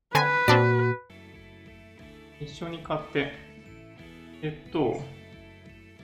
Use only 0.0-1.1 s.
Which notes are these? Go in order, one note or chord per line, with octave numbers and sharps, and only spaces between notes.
D3 C4 B4 G#5
A#2 C4 D4 F#4 D5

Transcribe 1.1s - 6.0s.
一緒に買って、えっと、